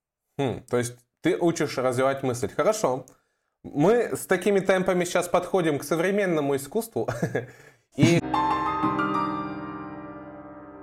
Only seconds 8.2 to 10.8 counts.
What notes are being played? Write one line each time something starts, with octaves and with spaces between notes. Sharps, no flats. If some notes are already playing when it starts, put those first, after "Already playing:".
Already playing: C2 C3 D#3
A5 C6
A5 C6
C6 D#6
C3 D#3 G3 D4 C6 D#6
D6 F6
A#5 D6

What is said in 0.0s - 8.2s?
Хм, то есть ты учишь развивать мысль. Хорошо. Мы с такими темпами сейчас подходим к современному искусству. И